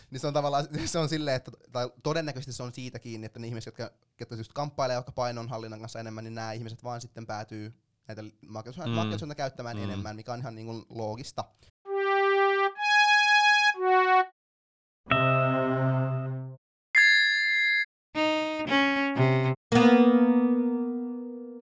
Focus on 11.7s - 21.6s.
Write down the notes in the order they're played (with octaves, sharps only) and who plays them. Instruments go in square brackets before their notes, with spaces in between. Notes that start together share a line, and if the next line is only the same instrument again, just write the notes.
[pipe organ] G4
G#5
F#4
[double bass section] C3 [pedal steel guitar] D#5 E5
[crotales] G#6 A6 C7
[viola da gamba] D#4
C#4
C3
[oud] A#3 B3